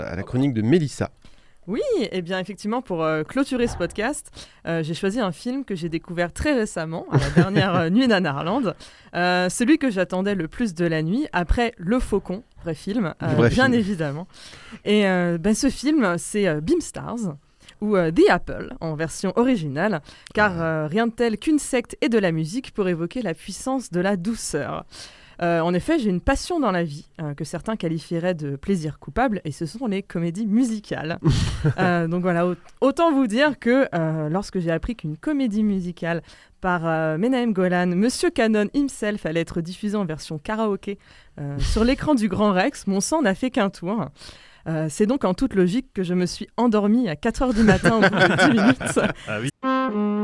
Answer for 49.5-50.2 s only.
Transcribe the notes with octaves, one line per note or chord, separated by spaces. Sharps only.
C4
G#3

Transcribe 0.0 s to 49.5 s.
la, à la chronique de Mélissa. Oui, et bien effectivement, pour euh, clôturer ce podcast, euh, j'ai choisi un film que j'ai découvert très récemment, à la dernière euh, nuit d'Anarland. Euh, celui que j'attendais le plus de la nuit, après Le Faucon, vrai film, euh, Vrai bien film. évidemment. Et euh, ben, ce film, c'est euh, Beamstars, ou euh, The Apple, en version originale, car euh, rien de tel qu'une secte et de la musique pour évoquer la puissance de la douceur. Euh, en effet, j'ai une passion dans la vie euh, que certains qualifieraient de plaisir coupable, et ce sont les comédies musicales. Euh, donc voilà, au- autant vous dire que lorsque j'ai appris qu'une comédie musicale par Menahem Golan, Monsieur Cannon himself, allait être diffusée en version karaoké sur l'écran du Grand Rex, mon sang n'a fait qu'un tour. Euh, c'est donc en toute logique que je me suis endormie à 4h du matin au bout de 10 minutes Ah oui.